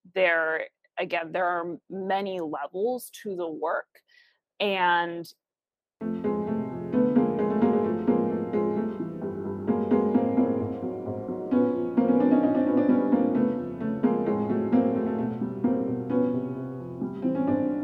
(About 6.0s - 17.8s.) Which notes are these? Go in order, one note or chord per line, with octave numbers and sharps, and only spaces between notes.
F2 A3
F2 G#3
C3 A3
F2
D3 A3 B3
F2 G#3 A#3
F2 G#3
A3
F#3 G#3 A#3
G#3
F3 A3
F3 G#3 A#3
F3 A3
F3 G#3
G3 A3
E3
G2
G2
F#3 G#3 A#3
F#3 G#3 A#3
A2 A#3 C4
A2 A#3 C4
G#2
F#3
G#2
F#3
A#2 B3 C#4
F3
F3 A#3 C4
B3 C#4
F3 C4 D4
C#4 D#4
A#2 C#4 D#4
C4 D4
A#2 B3 C#4
C4 D4
G3 B3 C#4
A#2 A#3 C4
C#3 A3 B3
F2
C#3 A3
F2 G#3 A#3
A2 G#3
F#3 A3
F#3 A#3 C4
F#3 A3
A3
B2 A3
G3
G3 A#3 C4
B2
F3 B3 C#4
C3
C3
F2
G3
E3 C4
C#4
G#2 C4 D4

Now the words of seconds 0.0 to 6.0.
There, again, there are many levels to the work, and